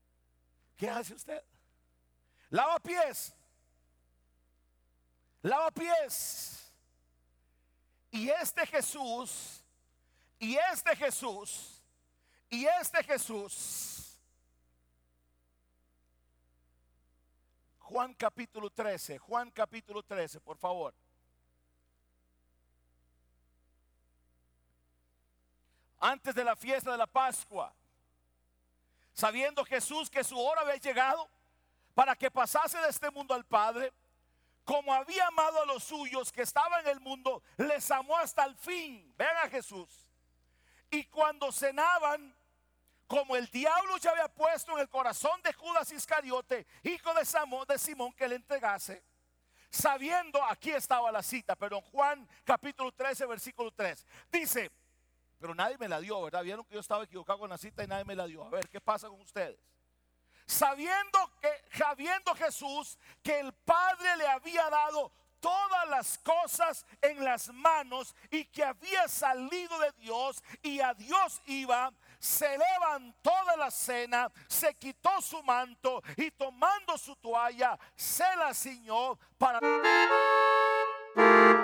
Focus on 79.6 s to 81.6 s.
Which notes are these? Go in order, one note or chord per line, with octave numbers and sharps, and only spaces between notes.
D4 A#4
F4 A4 F5 G#5 A#5 F6
A4 C#5
A3 E4 F4 G4 G#4 A#4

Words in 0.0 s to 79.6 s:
¿Qué hace usted? Lava pies pies Y este Jesús, y este Jesús, y este Jesús. Juan capítulo 13, Juan capítulo 13, por favor. Antes de la fiesta de la Pascua, sabiendo Jesús que su hora había llegado para que pasase de este mundo al Padre, como había amado a los suyos que estaban en el mundo, les amó hasta el fin. Vean a Jesús. Y cuando cenaban, como el diablo ya había puesto en el corazón de Judas Iscariote, hijo de, de Simón, que le entregase, sabiendo, aquí estaba la cita, pero en Juan capítulo 13, versículo 3, dice, pero nadie me la dio, ¿verdad? Vieron que yo estaba equivocado con la cita y nadie me la dio. A ver, ¿qué pasa con ustedes? sabiendo que sabiendo Jesús que el Padre le había dado todas las cosas en las manos y que había salido de Dios y a Dios iba, se levantó de la cena, se quitó su manto y tomando su toalla, se la ciñó para